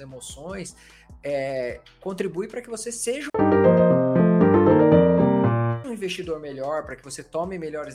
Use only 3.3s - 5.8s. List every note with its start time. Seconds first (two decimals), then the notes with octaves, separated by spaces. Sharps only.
3.34 A4
3.39 G2 D#4 G4
3.52 G4 A#4
3.64 F3 A#3 C5 D#5
3.77 C5 D#5
3.90 C3
4.15 F3 A3
4.41 G2 G4 A#4
4.54 F4 A4
4.66 D#3 A#3 A4 C5
4.79 A#4 D5
4.92 F2 A#4 D5
5.17 C3 G3 A#3
5.44 A#2